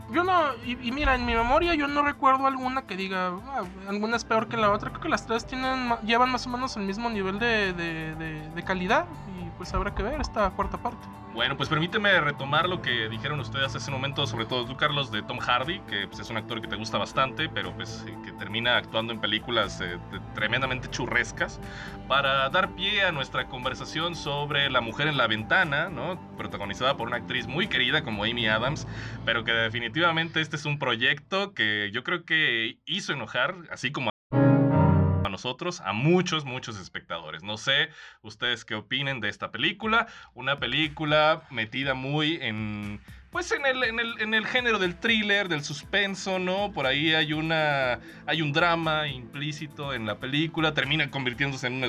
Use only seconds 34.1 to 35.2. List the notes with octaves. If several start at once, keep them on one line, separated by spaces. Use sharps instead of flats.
C3 D#3 G#3 C#4
F#2 D#3 G3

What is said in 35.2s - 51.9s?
a nosotros, a muchos, muchos espectadores. No sé ustedes qué opinen de esta película, una película metida muy en pues en el, en el, en el género del thriller, del suspenso, ¿no? Por ahí hay una hay un drama implícito en la película, termina convirtiéndose en un